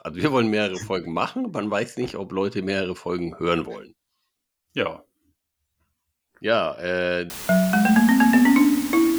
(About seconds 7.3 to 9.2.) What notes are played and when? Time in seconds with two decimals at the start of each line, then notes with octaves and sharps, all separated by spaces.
7.49 F#3
7.73 G#3
7.85 A3
7.96 A#3
8.09 C4
8.20 A#3
8.33 B3
8.45 C#4
8.56 D4
8.93 E4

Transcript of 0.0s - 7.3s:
Also wir wollen mehrere Folgen machen, man weiß nicht, ob Leute mehrere Folgen hören wollen. Ja, Ja, äh,